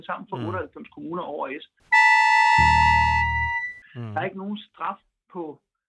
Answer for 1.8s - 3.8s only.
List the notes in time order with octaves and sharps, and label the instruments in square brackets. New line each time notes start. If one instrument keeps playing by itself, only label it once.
[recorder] A5 [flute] A#5 [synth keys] B6
[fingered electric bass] D#1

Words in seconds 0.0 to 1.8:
sammen for Mm. 98 kommuner over et.